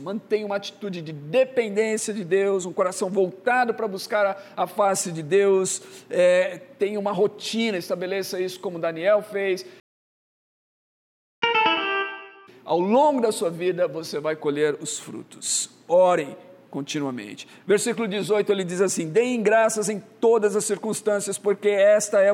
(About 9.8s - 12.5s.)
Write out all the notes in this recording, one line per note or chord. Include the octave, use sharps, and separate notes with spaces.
A#4
A4
E4
G4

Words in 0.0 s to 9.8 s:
Mantenha uma atitude de dependência de Deus, um coração voltado para buscar a, a, face de Deus. É, tenha uma rotina, estabeleça isso como Daniel fez.